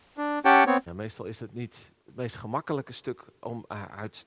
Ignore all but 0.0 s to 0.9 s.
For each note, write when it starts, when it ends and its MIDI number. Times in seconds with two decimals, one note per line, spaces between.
0.18 0.39 62
0.45 0.64 61
0.45 0.64 67
0.45 0.64 73
0.45 0.64 78
0.45 0.64 79
0.45 0.64 81
0.67 0.77 59
0.67 0.77 60
0.67 0.77 73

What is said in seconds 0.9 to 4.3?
ja, meestal is het niet het meest gemakkelijke stuk om uit